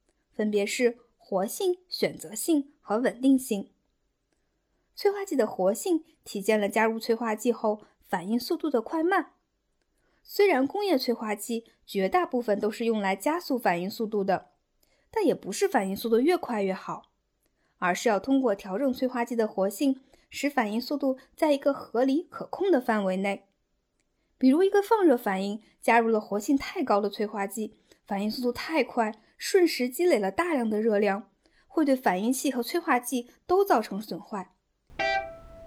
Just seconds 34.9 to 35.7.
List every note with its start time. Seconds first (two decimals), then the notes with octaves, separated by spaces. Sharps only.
34.99 G4 E5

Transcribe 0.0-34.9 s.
分别是活性、选择性和稳定性。催化剂的活性体现了加入催化剂后反应速度的快慢。虽然工业催化剂绝大部分都是用来加速反应速度的，但也不是反应速度越快越好，而是要通过调整催化剂的活性，使反应速度在一个合理可控的范围内。比如，一个放热反应加入了活性太高的催化剂，反应速度太快，瞬时积累了大量的热量，会对反应器和催化剂都造成损坏。